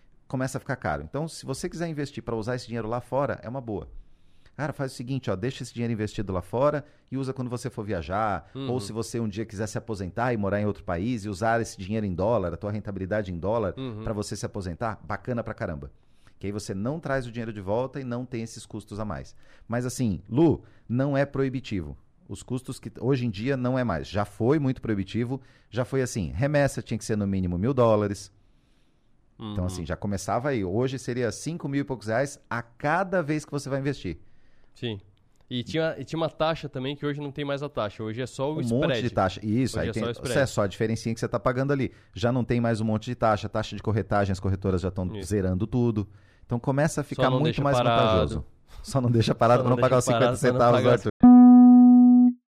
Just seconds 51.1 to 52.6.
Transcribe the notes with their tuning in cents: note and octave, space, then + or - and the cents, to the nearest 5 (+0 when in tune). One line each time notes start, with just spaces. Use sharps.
B3 +0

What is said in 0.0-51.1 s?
Começa a ficar caro. Então, se você quiser investir para usar esse dinheiro lá fora, é uma boa. Cara, faz o seguinte, ó, deixa esse dinheiro investido lá fora e usa quando você for viajar, Uhum. ou se você um dia quiser se aposentar e morar em outro país e usar esse dinheiro em dólar, a tua rentabilidade em dólar, Uhum. para você se aposentar, bacana pra caramba. Que aí você não traz o dinheiro de volta e não tem esses custos a mais. Mas assim, Lu, não é proibitivo. Os custos que hoje em dia não é mais. Já foi muito proibitivo, já foi assim, remessa tinha que ser no mínimo mil dólares. Então Uhum. assim, já começava aí. Hoje seria cinco mil e poucos reais a cada vez que você vai investir. Sim. E tinha, e tinha uma taxa também que hoje não tem mais a taxa. Hoje é só o um spread. monte de taxa. Isso, Hoje aí é tem, só o é só a diferencinha que você está pagando ali. Já não tem mais um monte de taxa, taxa de corretagem, as corretoras já estão zerando tudo. Então começa a ficar muito mais parado. vantajoso. Só não deixa parado para não pagar os deixa 50 parado pra não centavos, Arthur.